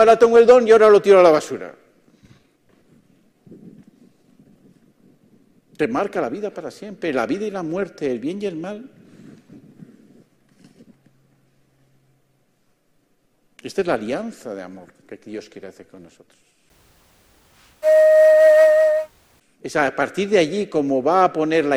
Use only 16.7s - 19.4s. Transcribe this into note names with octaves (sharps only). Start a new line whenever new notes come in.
D#5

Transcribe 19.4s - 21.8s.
Es a partir de allí como va a poner la